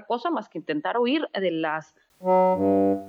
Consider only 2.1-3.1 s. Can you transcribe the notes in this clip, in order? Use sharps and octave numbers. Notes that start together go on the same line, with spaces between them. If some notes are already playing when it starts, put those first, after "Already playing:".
F#3
G2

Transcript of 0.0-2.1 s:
cosa más que intentar huir de las